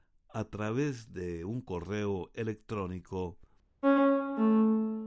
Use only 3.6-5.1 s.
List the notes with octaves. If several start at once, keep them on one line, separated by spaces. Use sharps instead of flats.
C#4
A3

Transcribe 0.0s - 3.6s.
A través de un correo electrónico